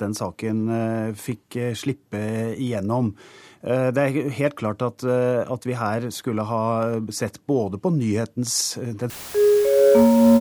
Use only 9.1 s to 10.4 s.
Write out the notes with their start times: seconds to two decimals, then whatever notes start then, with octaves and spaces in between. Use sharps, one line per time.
9.34 G#4
9.65 C#5
9.95 A#3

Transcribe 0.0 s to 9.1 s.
den saken fikk slippe igjennom. Eh, det er helt klart at, eh, at, vi her skulle ha sett både på nyhetens, den